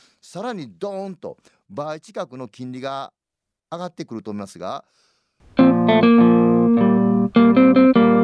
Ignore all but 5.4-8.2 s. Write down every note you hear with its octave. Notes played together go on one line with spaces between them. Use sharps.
A#2 F3 C4
A3
A#3
A#2 F3
A#2 G3
A#2 G3 A#3
C4
C4
A#2 G3 A#3